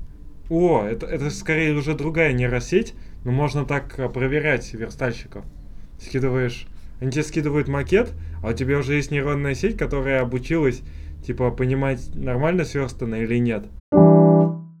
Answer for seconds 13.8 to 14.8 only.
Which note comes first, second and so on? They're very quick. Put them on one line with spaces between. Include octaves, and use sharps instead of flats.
D4 G3 E3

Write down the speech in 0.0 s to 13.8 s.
о, это, это скорее уже другая нейросеть, но можно так а, проверять верстальщиков. Скидываешь, они тебе скидывают макет, а у тебя уже есть нейронная сеть, которая обучилась, типа, понимать, нормально сверстано или нет.